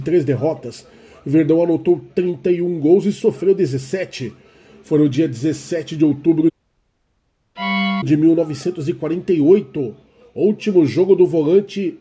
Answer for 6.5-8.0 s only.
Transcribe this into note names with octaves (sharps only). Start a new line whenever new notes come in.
G3 F5 B5 C#6